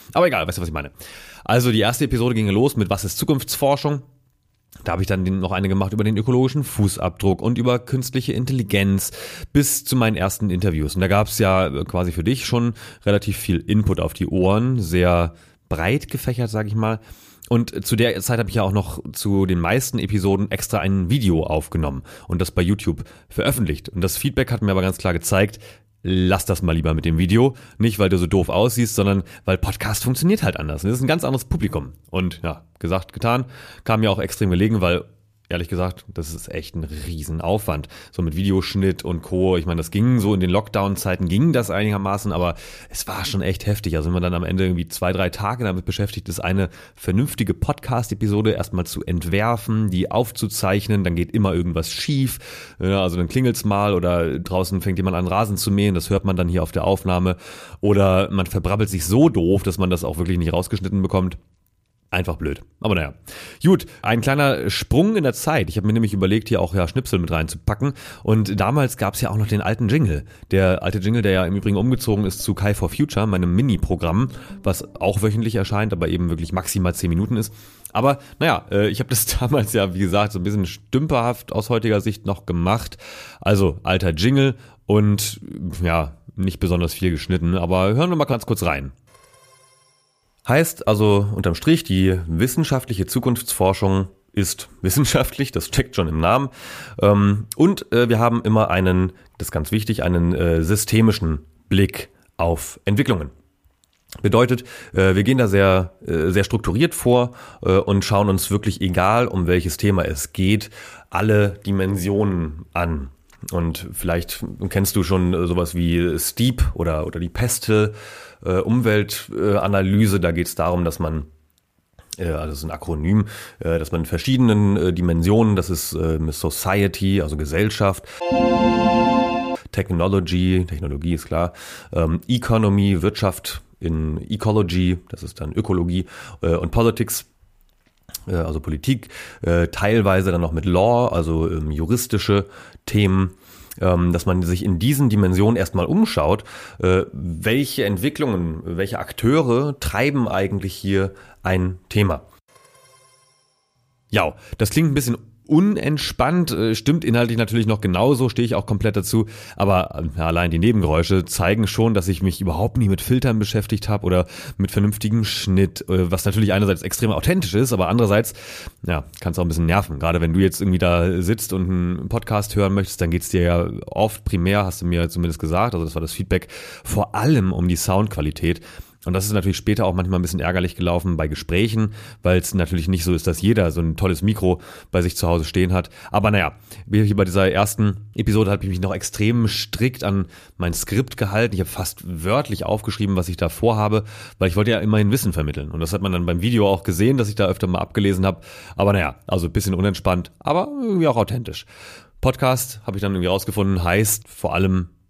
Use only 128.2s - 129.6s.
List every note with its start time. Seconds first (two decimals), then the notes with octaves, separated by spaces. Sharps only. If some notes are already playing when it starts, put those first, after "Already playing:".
Already playing: F4 C5 F5 A5
128.31 C4
128.40 A#3
128.56 A3
128.65 A#3
128.72 A3
128.83 A3
128.88 A#3
129.05 C4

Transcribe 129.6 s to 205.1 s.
Technology, Technologie ist klar, ähm, Economy, Wirtschaft in Ecology, das ist dann Ökologie und Politics, also Politik, teilweise dann noch mit Law, also ähm, juristische Themen ähm, dass man sich in diesen Dimensionen erstmal umschaut, äh, welche Entwicklungen, welche Akteure treiben eigentlich hier ein Thema. Ja, das klingt ein bisschen unentspannt, äh, stimmt inhaltlich natürlich noch genauso, stehe ich auch komplett dazu, aber ja, allein die Nebengeräusche zeigen schon, dass ich mich überhaupt nie mit Filtern beschäftigt habe oder mit vernünftigem Schnitt, äh, was natürlich einerseits extrem authentisch ist, aber andererseits, ja, kann es auch ein bisschen nerven. Gerade wenn du jetzt irgendwie da sitzt und einen Podcast hören möchtest, dann geht's dir ja oft primär, hast du mir zumindest gesagt, also das war das Feedback, vor allem um die Soundqualität. Und das ist natürlich später auch manchmal ein bisschen ärgerlich gelaufen bei Gesprächen, weil es natürlich nicht so ist, dass jeder so ein tolles Mikro bei sich zu Hause stehen hat. Aber naja, wie hier bei dieser ersten Episode habe ich mich noch extrem strikt an mein Skript gehalten. Ich habe fast wörtlich aufgeschrieben, was ich da vorhabe, weil ich wollte ja immerhin Wissen vermitteln. Und das hat man dann beim Video auch gesehen, dass ich da öfter mal abgelesen habe. Aber naja, also ein bisschen unentspannt, aber irgendwie auch authentisch. Podcast, habe ich dann irgendwie rausgefunden, heißt vor allem